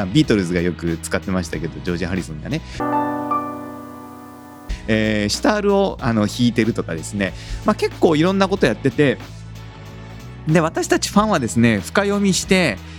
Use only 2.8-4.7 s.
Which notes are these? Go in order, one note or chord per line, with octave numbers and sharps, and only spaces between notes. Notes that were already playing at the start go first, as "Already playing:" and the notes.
Already playing: B2 B3 D4 G5
A5
D6